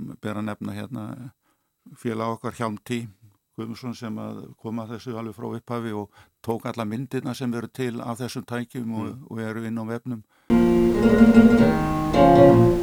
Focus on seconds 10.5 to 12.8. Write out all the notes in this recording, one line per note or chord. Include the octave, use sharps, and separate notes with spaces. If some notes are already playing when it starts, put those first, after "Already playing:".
Already playing: F3 A#3
G#3
A#3
G#3
A#3
G#3
A#3
G#3
A#3
D#3 G#3
C#3 F3
C#3
A#2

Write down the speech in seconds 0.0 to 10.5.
bera nefna hérna félag okkar Hjálmtí Guðmundsson sem kom að þessu alveg frá upphafi og tók alla myndirna sem veru til af þessum tækjum og, mm. og eru inn á vefnum